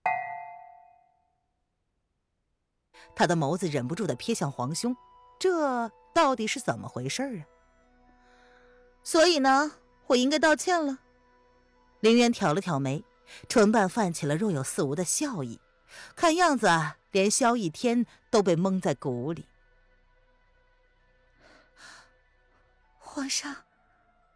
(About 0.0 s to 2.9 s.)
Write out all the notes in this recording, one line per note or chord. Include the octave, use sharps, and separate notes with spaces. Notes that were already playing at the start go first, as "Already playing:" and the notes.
F5 F#5 A5